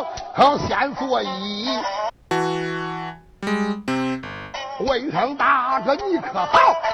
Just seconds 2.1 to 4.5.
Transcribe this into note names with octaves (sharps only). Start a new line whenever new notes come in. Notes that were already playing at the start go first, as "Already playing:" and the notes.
E3 F#4 A5
G3 G#3
C3 C4
G1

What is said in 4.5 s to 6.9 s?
问声大哥你可好？